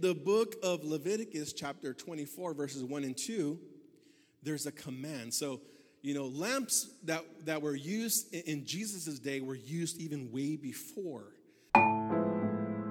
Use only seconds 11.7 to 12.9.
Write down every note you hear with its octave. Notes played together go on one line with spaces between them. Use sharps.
A2 A5
F3 G#3 B3 E4
A2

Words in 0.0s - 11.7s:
the book of Leviticus, chapter 24, verses 1 and 2, there's a command. So, you know, lamps that, that were used in Jesus' day were used even way before